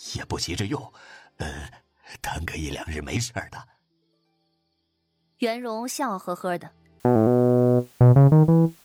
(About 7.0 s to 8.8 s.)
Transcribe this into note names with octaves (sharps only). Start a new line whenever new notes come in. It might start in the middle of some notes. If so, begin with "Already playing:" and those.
B2
A2
B2
B2
C#3
D#3
E3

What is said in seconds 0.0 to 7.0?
也不急着用，呃，耽搁一两日没事的。袁荣笑呵呵的，